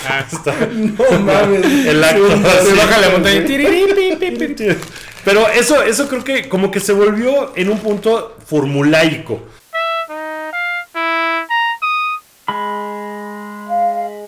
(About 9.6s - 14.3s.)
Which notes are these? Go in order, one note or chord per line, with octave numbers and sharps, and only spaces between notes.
E5
D#4
F5
E4
A#5
D#6
G#3 B5
F5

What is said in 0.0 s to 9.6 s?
Mames. el acto Se baja la montaña. Pero eso, eso creo que como que se volvió en un punto formulaico.